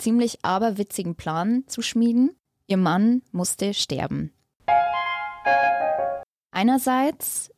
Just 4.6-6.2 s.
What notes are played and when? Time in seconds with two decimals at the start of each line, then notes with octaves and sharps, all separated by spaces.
4.68 F5 G#5
4.94 C6
5.46 C#5 F5 G#5
5.63 F5 G#5
5.80 D#5 G5
5.98 C#5 F5